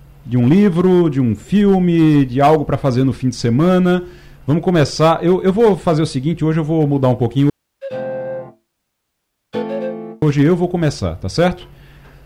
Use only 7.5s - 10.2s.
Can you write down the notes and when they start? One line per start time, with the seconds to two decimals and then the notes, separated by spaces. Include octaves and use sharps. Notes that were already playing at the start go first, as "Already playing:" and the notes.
7.82 C#5
7.90 D2 C3 F3 G#3 C5
9.53 E3 A3 C4 F4 A4 B4
9.69 C#5
9.80 C5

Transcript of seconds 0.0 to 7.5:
de um livro, de um filme, de algo para fazer no fim de semana. Vamos começar. Eu, eu vou fazer o seguinte: hoje eu vou mudar um pouquinho.